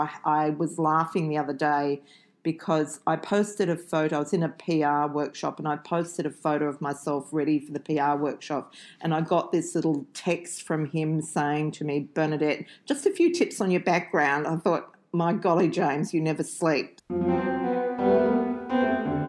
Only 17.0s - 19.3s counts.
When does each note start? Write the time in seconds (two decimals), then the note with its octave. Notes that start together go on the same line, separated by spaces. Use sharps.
17.10 F3
17.21 F3
17.28 F#3 C4
17.63 B3
17.98 G3 B3
18.08 A3
18.17 A#3
18.25 B3
18.69 B3 C4
18.82 A3
19.05 D3